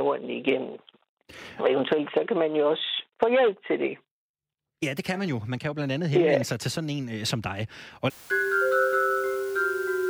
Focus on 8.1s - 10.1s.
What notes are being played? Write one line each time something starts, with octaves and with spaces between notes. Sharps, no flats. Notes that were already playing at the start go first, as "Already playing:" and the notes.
G4 F#6 G#6
F6 G6
C5
E6 F#6
G4 E6 F#6
G4
F#4 F6 G6
F#4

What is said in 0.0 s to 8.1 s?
ordentligt igennem. Og eventuelt så kan man jo også få hjælp til det. Ja, det kan man jo. Man kan jo blandt andet henvende yeah. sig til sådan en øh, som dig. Og